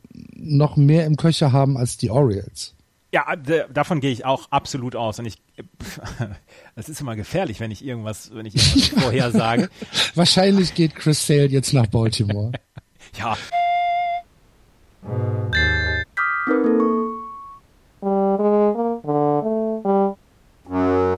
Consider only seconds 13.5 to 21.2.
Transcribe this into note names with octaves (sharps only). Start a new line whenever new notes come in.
F5
G#2 B2
D#2 G#2 G6 A6 C7
D6 D#6 F6 G6 B6
C4 D#4 A#4 B4
A#3 A4
C#6
G3
G#3
A#3
D3
A3
G3
F#2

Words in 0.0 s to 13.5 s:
noch mehr im Köcher haben als die Orioles. Ja, davon gehe ich auch absolut aus. Und ich, das ist immer gefährlich, wenn ich irgendwas, wenn ich irgendwas vorher sage. Wahrscheinlich geht Chris Sale jetzt nach Baltimore. ja.